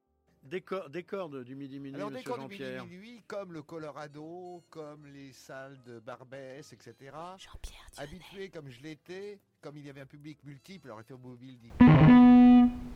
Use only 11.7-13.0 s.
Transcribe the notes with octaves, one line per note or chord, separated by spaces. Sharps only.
B3
D#3
C3
D#3
B3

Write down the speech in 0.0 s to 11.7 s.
Décor, décor de- du Midi Minuit, Alors, décor du Midi Jean-Pierre. Minuit, comme le Colorado, comme les salles de Barbès, etc. Jean-Pierre Habitué comme je l'étais, comme il y avait un public multiple, alors Mobile dit